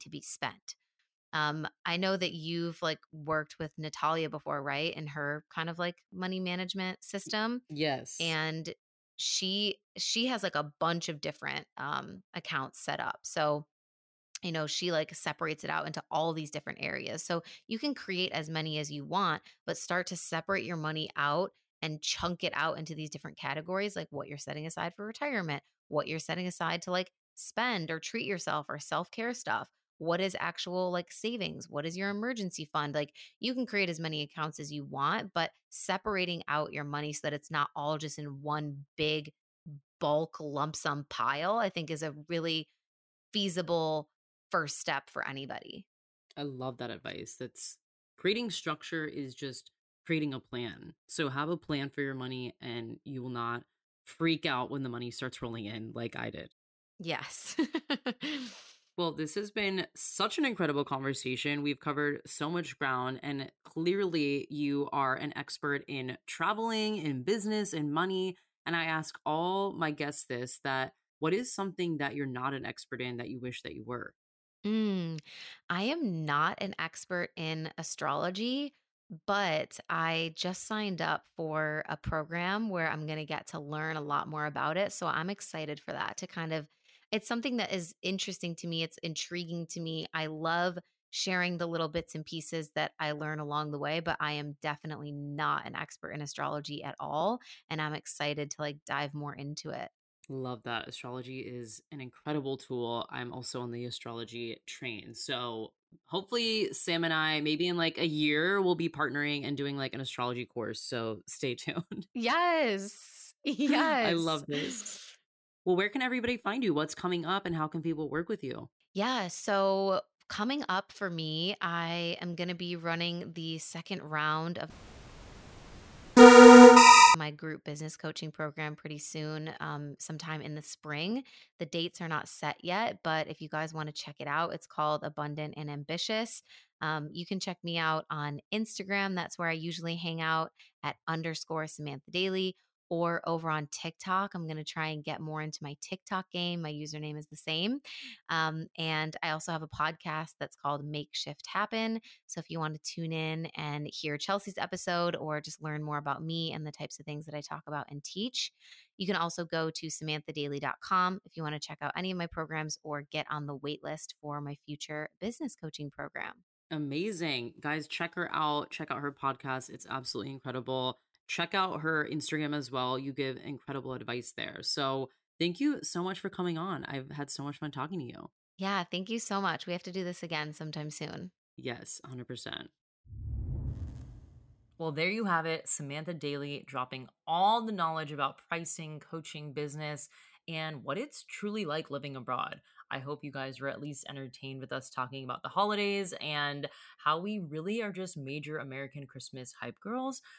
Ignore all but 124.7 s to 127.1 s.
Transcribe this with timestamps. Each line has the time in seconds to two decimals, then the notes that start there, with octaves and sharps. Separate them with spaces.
126.17 B3 A#4
126.76 A#5 B5 D#6 D7 E7